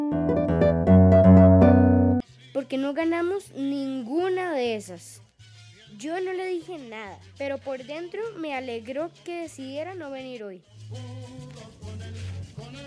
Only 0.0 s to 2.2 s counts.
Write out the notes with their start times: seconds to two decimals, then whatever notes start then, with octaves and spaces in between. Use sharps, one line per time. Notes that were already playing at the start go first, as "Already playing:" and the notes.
Already playing: D4
0.12 E2
0.29 B4
0.36 D5
0.48 E2
0.61 D5
0.87 F#2 E5
1.12 E5
1.24 F#2
1.37 E5
1.61 B3 D5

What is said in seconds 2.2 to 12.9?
Porque no ganamos ninguna de esas. Yo no le dije nada, pero por dentro me alegró que decidiera no venir hoy.